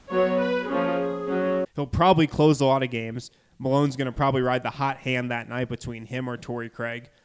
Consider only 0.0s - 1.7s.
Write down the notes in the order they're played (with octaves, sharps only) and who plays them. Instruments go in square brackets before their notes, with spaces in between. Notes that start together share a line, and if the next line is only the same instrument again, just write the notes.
[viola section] F#3 B3 C#5
B4
F3 A#3 C#4 G#4
F#3 C#4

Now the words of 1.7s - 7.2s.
He'll probably close a lot of games. Malone's going to probably ride the hot hand that night between him or Torrey Craig.